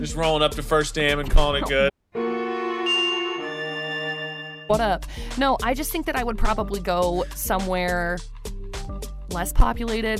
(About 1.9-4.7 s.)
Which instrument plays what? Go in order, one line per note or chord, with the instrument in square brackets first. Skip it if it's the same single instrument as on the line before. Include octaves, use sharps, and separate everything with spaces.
[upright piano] A#3 [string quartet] F4 F#4 A4
[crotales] F7
[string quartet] D#3 D4 A6